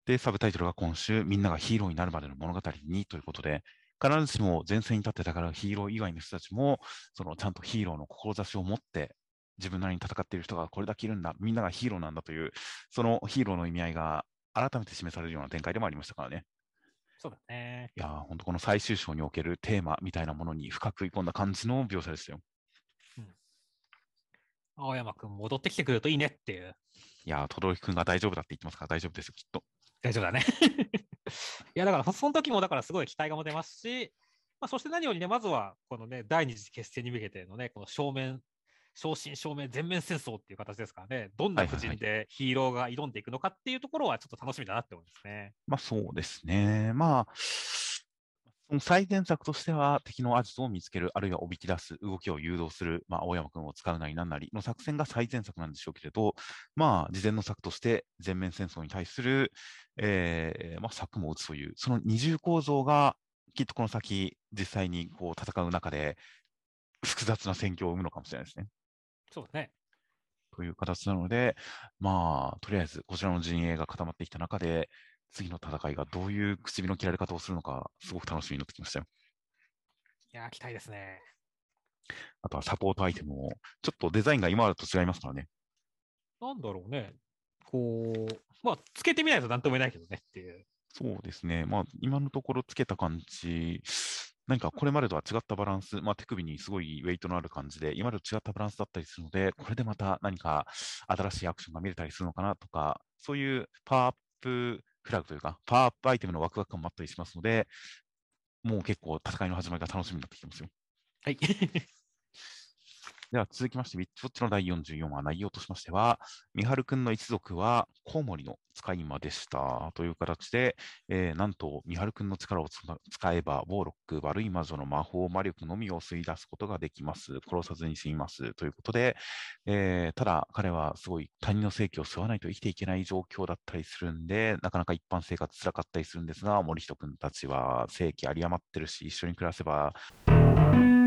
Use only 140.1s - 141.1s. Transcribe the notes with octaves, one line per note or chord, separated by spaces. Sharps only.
D#1
G1
B3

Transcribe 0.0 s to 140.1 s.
で、サブタイトルが今週、みんながヒーローになるまでの物語にということで、必ずしも前線に立ってたからヒーロー以外の人たちも、そのちゃんとヒーローの志を持って、自分なりに戦っている人がこれだけいるんだ、みんながヒーローなんだという、そのヒーローの意味合いが改めて示されるような展開でもありましたからね。そうだね。いやー、本当この最終章におけるテーマみたいなものに深く食い込んだ感じの描写でしたよ。青山くん戻ってきてくれるといいねっていう。いやー、轟くんが大丈夫だって言ってますから大丈夫ですよ、きっと。大丈夫だね。いや、だから、その時もだからすごい期待が持てますし、まあ、そして何よりね、まずは、このね、第二次決戦に向けてのね、この正面、正真正銘全面戦争っていう形ですからね、どんな布陣でヒーローが挑んでいくのかっていうところはちょっと楽しみだなって思いますね。まあそうですね。まあ、その最善策としては敵のアジトを見つける、あるいはおびき出す、動きを誘導する、まあ青山君を使うなりなんなりの作戦が最善策なんでしょうけれど、まあ事前の策として全面戦争に対する、えーまあ策も打つという、その二重構造がきっとこの先実際にこう戦う中で複雑な戦況を生むのかもしれないですね。そうだね。という形なので、まあ、とりあえずこちらの陣営が固まってきた中で、次の戦いがどういう唇の切られ方をするのか、すごく楽しみになってきましたよ。いやー、期待ですね。あとはサポートアイテムも、ちょっとデザインが今までと違いますからね。なんだろうね。こう、まあ、つけてみないとなんとも言えないけどねっていう。そうですね。まあ、今のところつけた感じ、何かこれまでとは違ったバランス、まあ、手首にすごいウェイトのある感じで、今までと違ったバランスだったりするので、これでまた何か新しいアクションが見れたりするのかなとか、そういうパワーアップフラグというか、パワーアップアイテムのワクワク感もあったりしますので、もう結構戦いの始まりが楽しみになってきてますよ。はい。では続きまして、ウィッチウォッチの第44話、内容としましては、三春くんの一族はコウモリの使い魔でしたという形で、えーなんと三春くんの力を使えば、ウォーロック、悪い魔女の魔法、魔力のみを吸い出すことができます。殺さずに済みます。ということで、えーただ彼はすごい他人の正気を吸わないと生きていけない状況だったりするんで、なかなか一般生活辛かったりするんですが、森人くんたちは正気有り余ってるし、一緒に暮らせば